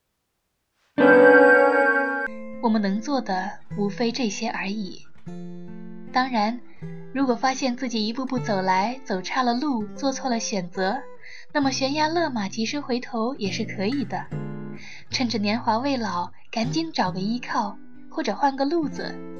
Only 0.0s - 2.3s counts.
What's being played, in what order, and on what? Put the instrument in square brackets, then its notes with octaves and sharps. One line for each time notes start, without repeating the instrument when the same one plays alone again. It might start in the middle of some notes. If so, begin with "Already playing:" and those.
[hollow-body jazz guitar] B3 D4 [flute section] C#4 A#4 G6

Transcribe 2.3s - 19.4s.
我们能做的无非这些而已。当然，如果发现自己一步步走来，走差了路，做错了选择，那么悬崖勒马，及时回头也是可以的。趁着年华未老，赶紧找个依靠，或者换个路子。